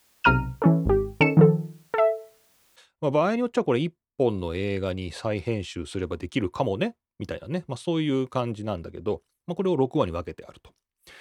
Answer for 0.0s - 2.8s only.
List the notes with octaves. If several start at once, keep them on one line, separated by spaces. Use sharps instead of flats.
B1 C3 A#5 F6 D#7
E3 C#4 A4
G#1 G4
D#3 C#4 A4 C#7 E7
D#3 F3 A4
A4 E5